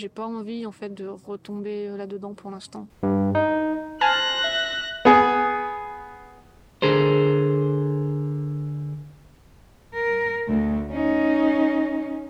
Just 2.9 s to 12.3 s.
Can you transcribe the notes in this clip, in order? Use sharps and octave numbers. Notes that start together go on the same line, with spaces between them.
G2
D#4
C5 G#5 A5 F6 F#6 A#6
E5
B3 G#4
D3 G#4 A#4 C5
A#4
D2 A3
C#4 D#4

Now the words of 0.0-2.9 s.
J'ai pas envie, en fait, de retomber euh, là-dedans pour l'instant.